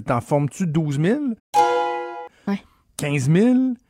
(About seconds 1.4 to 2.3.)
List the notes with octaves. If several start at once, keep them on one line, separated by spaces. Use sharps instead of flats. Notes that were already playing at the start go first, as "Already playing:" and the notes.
F4 B4 G#5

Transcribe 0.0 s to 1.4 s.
T'en formes-tu 12 000?